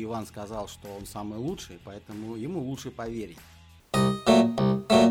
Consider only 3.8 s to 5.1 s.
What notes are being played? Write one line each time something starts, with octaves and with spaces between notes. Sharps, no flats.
C2 D#5
A#2 F#3 A3
C2
A#2 F#3 A3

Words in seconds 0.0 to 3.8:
Иван сказал, что он самый лучший, поэтому ему лучше поверить.